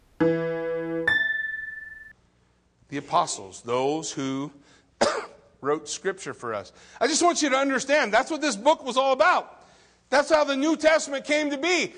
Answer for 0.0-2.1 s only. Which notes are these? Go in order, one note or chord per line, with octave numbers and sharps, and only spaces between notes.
E3
A6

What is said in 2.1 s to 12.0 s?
The apostles, those who wrote scripture for us. I just want you to understand that's what this book was all about. That's how the New Testament came to be.